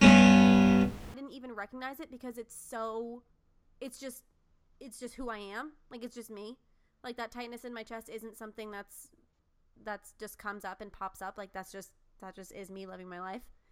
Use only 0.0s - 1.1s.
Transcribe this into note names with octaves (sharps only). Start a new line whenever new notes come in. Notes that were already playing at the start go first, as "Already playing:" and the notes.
G2 B3 C#4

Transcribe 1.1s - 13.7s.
didn't even recognize it because it's so it's just it's just who I am. Like it's just me. Like that tightness in my chest isn't something that's that's just comes up and pops up. Like that's just that just is me living my life.